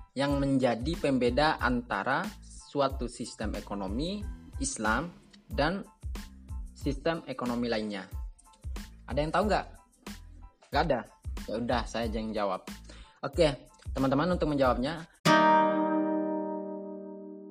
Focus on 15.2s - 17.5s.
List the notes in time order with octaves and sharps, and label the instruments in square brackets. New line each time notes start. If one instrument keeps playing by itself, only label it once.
[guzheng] G3 A#3 D#4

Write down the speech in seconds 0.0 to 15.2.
yang menjadi pembeda antara suatu sistem ekonomi Islam dan sistem ekonomi lainnya. Ada yang tahu nggak? Nggak ada. Ya udah, saya jangan jawab. Oke, teman-teman untuk menjawabnya,